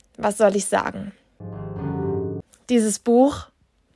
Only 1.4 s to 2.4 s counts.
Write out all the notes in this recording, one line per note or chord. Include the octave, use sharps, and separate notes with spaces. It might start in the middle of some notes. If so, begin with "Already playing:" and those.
Already playing: G#2 F3
G#1
F#2 D3 G3 B3
G#2